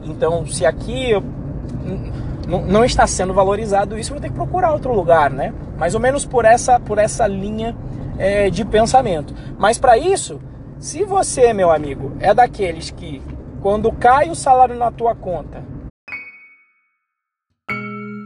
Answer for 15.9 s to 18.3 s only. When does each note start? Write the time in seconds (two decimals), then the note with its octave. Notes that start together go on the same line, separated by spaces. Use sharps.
16.08 C#7 D#7
17.69 B2 G#3 E6 F6 C#7